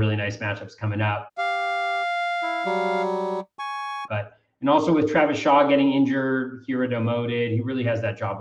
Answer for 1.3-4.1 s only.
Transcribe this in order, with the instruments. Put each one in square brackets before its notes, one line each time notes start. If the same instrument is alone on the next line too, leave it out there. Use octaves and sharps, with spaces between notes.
[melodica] G4 [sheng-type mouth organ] F5
[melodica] E4
F#3 G3
G#5 C#6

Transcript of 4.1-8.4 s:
But and also with Travis Shaw getting injured, Hiura demoted, he really has that job